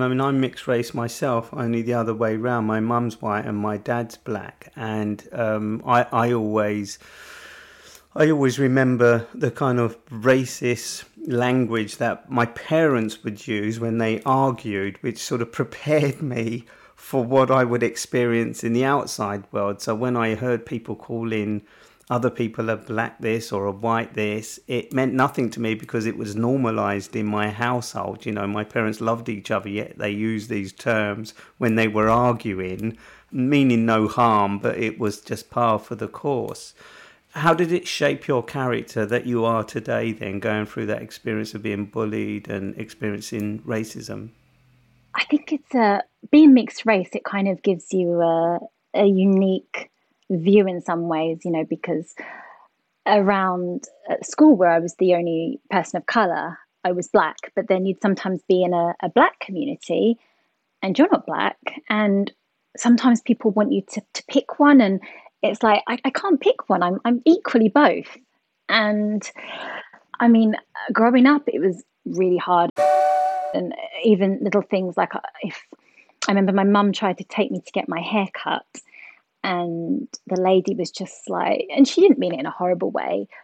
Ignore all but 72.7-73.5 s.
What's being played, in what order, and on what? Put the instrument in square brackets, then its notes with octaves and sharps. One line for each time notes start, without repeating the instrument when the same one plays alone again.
[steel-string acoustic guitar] D5 [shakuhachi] F#5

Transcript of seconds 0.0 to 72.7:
I mean i'm mixed race myself only the other way round. My mum's white and my dad's black. And um, I, I always I always remember the kind of racist language that my parents would use when they argued, which sort of prepared me for what I would experience in the outside world. So when I heard people call in other people are black this or a white this, it meant nothing to me because it was normalized in my household. You know, my parents loved each other, yet they used these terms when they were arguing, meaning no harm, but it was just par for the course. How did it shape your character that you are today, then, going through that experience of being bullied and experiencing racism? I think it's a being mixed race. It kind of gives you a, a unique view in some ways, you know, because around school where I was the only person of color, I was black, but then you'd sometimes be in a, a black community and you're not black. And sometimes people want you to, to pick one. And it's like, I, I can't pick one. I'm, I'm equally both. And I mean, growing up, it was really hard.